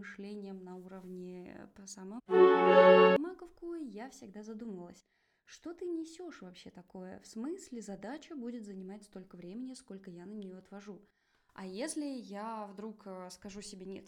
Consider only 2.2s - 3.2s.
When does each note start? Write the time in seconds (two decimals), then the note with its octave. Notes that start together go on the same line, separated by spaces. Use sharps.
2.30 F#3 C#4 F#4 A4
2.68 A4 C#5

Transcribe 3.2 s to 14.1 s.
маковку, и я всегда задумывалась, что ты несешь вообще такое? В смысле задача будет занимать столько времени, сколько я на нее отвожу? А если я вдруг э, скажу себе, нет,